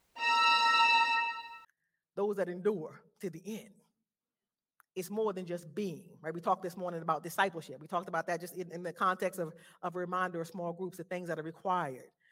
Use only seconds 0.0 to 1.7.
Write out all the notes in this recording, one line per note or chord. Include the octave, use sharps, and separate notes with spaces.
A#5 E6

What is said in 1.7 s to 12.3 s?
Those that endure to the end. It's more than just being, right? We talked this morning about discipleship. We talked about that just in, in the context of, of a reminder of small groups of things that are required